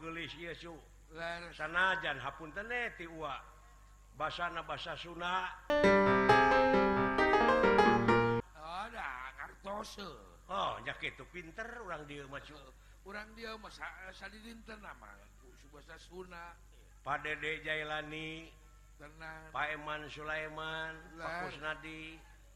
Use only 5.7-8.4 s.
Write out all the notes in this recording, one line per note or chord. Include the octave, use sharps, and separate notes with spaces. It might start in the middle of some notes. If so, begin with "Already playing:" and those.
Already playing: D4
G3
C3
C3 G#4
C4
G3
C3
D#4 G4
G#4
A#3
C5
G3 A#4
G#4
A#2
A#2 A#4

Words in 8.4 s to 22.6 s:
Oh, oh itu pinter orang dia maju orang eh, dia masa eh, dinten nama bahasa Sunda. Pak Dede Jailani. Tenang. Pak Eman Sulaiman. Pak Kusnadi.